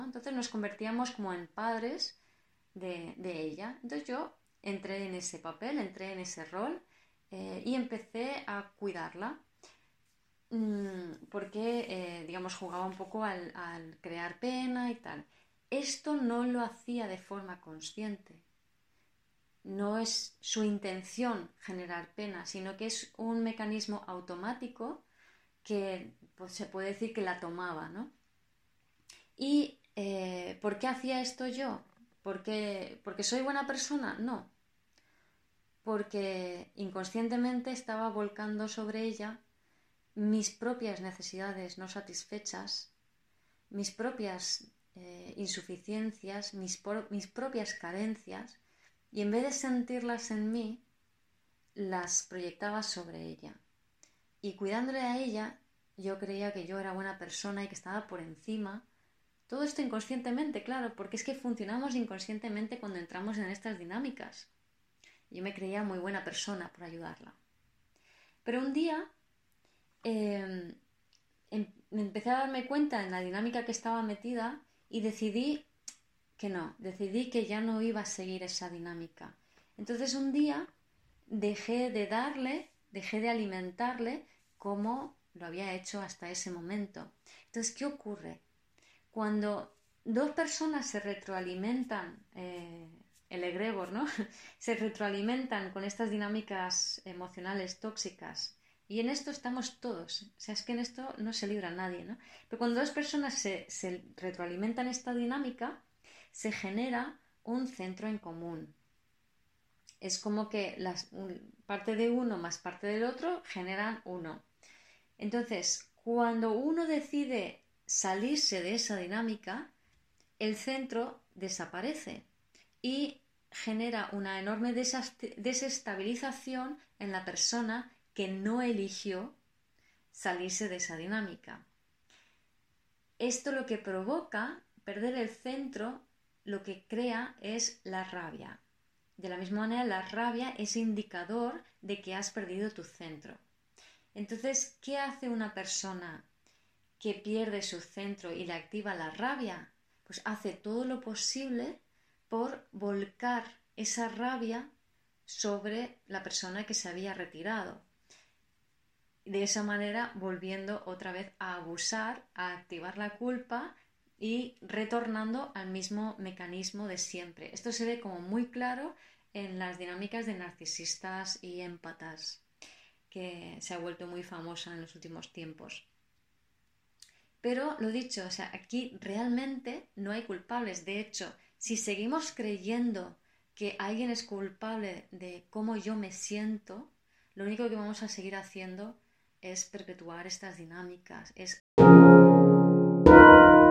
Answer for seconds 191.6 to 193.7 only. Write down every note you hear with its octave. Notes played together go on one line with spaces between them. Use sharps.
C#3 F3 C4 G#4 A#4
D#4 F4 A#4 B4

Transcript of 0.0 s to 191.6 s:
Entonces nos convertíamos como en padres de, ella. Entonces yo entré en ese papel, entré en ese rol eh, y empecé a cuidarla. Mm, porque, eh, digamos, jugaba un poco al, al crear pena y tal. Esto no lo hacía de forma consciente. No es su intención generar pena, sino que es un mecanismo automático que pues, se puede decir que la tomaba, ¿no? ¿Y eh, por qué hacía esto yo? ¿Porque, ¿Porque soy buena persona? No. Porque inconscientemente estaba volcando sobre ella mis propias necesidades no satisfechas, mis propias eh, insuficiencias, mis, mis propias carencias, y en vez de sentirlas en mí, las proyectaba sobre ella. Y cuidándole a ella, yo creía que yo era buena persona y que estaba por encima. Todo esto inconscientemente, claro, porque es que funcionamos inconscientemente cuando entramos en estas dinámicas. Yo me creía muy buena persona por ayudarla. Pero un día em, em, me empecé a darme cuenta en la dinámica que estaba metida y decidí que no, decidí que ya no iba a seguir esa dinámica. Entonces un día dejé de darle, dejé de alimentarle como lo había hecho hasta ese momento. Entonces, ¿qué ocurre? Cuando dos personas se retroalimentan, eh, el egregor, ¿no? se retroalimentan con estas dinámicas emocionales tóxicas y en esto estamos todos. O sea, es que en esto no se libra nadie, ¿no? Pero cuando dos personas se, retroalimentan esta dinámica, se genera un centro en común. Es como que las, parte de uno más parte del otro generan uno. Entonces, cuando uno decide salirse de esa dinámica, el centro desaparece y genera una enorme desestabilización en la persona que no eligió salirse de esa dinámica. Esto lo que provoca, perder el centro, lo que crea es la rabia. De la misma manera, la rabia es indicador de que has perdido tu centro. Entonces, ¿qué hace una persona que pierde su centro y le activa la rabia? Pues hace todo lo posible por volcar esa rabia sobre la persona que se había retirado de esa manera volviendo otra vez a abusar, a activar la culpa y retornando al mismo mecanismo de siempre. Esto se ve como muy claro en las dinámicas de narcisistas y empatas, que se ha vuelto muy famosa en los últimos tiempos. Pero lo dicho, o sea, aquí realmente no hay culpables. De hecho, si seguimos creyendo que alguien es culpable de cómo yo me siento, lo único que vamos a seguir haciendo es perpetuar estas dinámicas, es